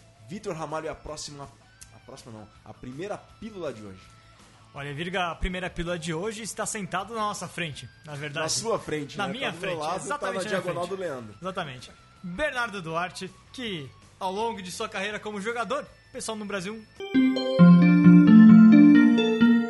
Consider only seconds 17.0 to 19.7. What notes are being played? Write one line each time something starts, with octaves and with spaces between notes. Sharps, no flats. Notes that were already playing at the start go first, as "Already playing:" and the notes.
Already playing: G4
C4
C5
F3
D4
F3
A3
F3
D4
A#3
A4
A#3